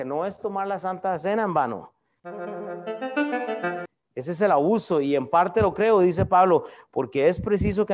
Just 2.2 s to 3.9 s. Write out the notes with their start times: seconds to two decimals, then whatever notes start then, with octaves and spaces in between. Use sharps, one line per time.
2.25 F3
2.32 G#3
2.39 F3
2.47 G#3
2.53 F3
2.60 G#3
2.67 F3
2.86 A3
3.01 C4
3.16 D4
3.32 B3
3.47 A3
3.63 F3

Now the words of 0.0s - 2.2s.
No es tomar la Santa Cena en vano.